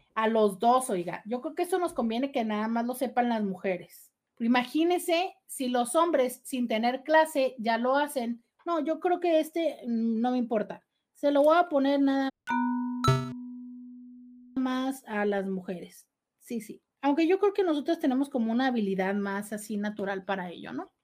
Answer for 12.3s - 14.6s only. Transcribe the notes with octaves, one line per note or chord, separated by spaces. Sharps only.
B3 A#5 F#6
C3 E6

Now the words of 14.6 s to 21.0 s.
más a las mujeres. Sí, sí. Aunque yo creo que nosotros tenemos como una habilidad más así natural para ello, ¿no?